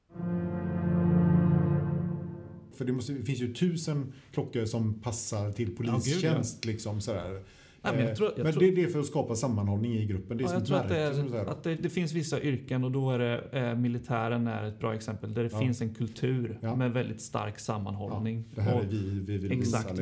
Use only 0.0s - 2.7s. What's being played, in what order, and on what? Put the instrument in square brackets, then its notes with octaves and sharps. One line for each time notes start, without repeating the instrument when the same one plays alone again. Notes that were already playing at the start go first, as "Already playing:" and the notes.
[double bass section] F#2 A2 D3 F3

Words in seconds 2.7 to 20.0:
För det, måste, det finns ju tusen klockor som passar till polistjänst. liksom, sådär. Ja, men Eh, tror- men tror- det är för att skapa sammanhållning i gruppen. Det är Ja, jag tror att, det, är, att det, det finns vissa yrken och då är det eh, militären är ett bra exempel där det Ja. finns en kultur Ja. med väldigt stark sammanhållning. det här Och- är vi, vi vill Exakt, visa.